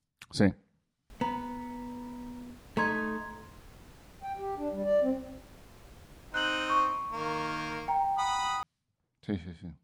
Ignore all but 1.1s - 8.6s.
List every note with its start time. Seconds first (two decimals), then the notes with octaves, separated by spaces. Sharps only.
1.21 B3 A#5
2.77 A3 D#4 A#5 C6 G#6
4.23 G5
4.37 G4
4.58 D4
4.72 G3
4.84 D5
5.02 C4
6.34 C4 D#4 F#6 F#7
6.70 C#6
7.12 D#3 A#3
7.88 G5 A#5
8.18 F#5 B5 D#6